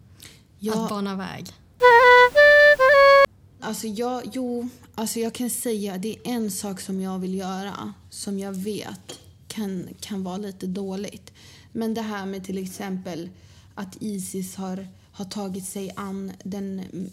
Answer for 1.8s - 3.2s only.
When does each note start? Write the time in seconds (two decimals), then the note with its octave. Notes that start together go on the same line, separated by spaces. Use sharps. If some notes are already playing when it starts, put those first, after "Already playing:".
1.82 B4
1.91 A#4
2.00 C5
2.03 B4
2.35 D5
2.79 C5
2.89 D5
2.94 C#5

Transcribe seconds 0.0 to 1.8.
jag- att bana väg?